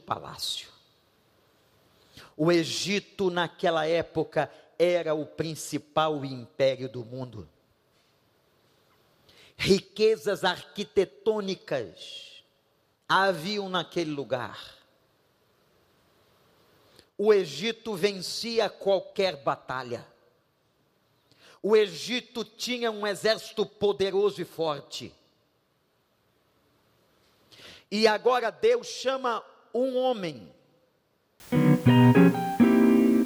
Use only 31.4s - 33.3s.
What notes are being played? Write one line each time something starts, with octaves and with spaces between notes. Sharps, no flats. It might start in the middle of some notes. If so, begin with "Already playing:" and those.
D3 D#3 F#3 B3
B2 B3 G4 B4 D#5 A#5
F3 C#4 G4 G#4
G5
A#3 C4 D#4 E4 G4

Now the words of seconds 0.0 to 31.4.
palácio. O Egito, naquela época, era o principal império do mundo riquezas arquitetônicas haviam naquele lugar. O Egito vencia qualquer batalha. O Egito tinha um exército poderoso e forte. E agora Deus chama um homem,